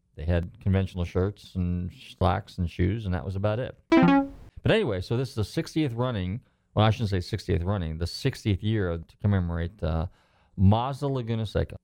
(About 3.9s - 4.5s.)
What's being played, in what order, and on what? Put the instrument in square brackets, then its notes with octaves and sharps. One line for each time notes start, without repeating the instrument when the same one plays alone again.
[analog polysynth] E4
C4
F3
C#4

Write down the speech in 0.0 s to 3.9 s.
They had conventional shirts and slacks and shoes, and that was about it.